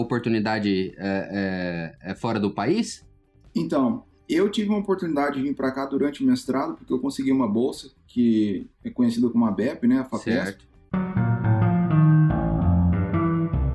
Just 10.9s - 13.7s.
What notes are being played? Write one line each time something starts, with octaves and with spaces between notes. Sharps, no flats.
F#3
A#2
A2
F3
D#3
A1
F2
G2
E3
C2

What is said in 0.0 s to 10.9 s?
oportunidade é, é, é fora do país? Então, eu tive uma oportunidade de vir para cá durante o mestrado, porque eu consegui uma bolsa que é conhecida como a BEP, né, a FAPESP, certo.